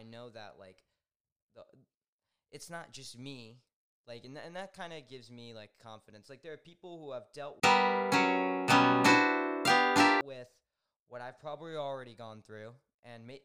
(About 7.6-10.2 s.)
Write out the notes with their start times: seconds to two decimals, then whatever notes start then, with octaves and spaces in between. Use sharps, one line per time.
7.63 G3 B3 A#4 E5
8.12 F#3 C#4
8.68 B2 F#3 G3 B3 C#4
9.04 D4 E4 F#4 B4 C5
9.65 B3 G4 F5
9.96 D4 F4 G4 A#4 E5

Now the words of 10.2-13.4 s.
with what I've probably already gone through, and may-